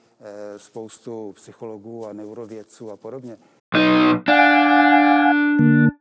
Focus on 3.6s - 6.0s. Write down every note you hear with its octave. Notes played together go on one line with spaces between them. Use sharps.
B1 D#4
D4 F5 F#5 G#5
D3 A#3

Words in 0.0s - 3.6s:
Eh, spoustu psychologů a neurovědců a podobně,